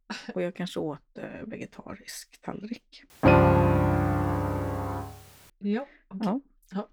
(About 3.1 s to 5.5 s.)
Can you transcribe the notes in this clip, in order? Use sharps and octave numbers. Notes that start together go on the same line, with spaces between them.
C#2 G2 F3 D4 D#7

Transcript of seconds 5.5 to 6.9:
Ja, okej. Ja. Ja.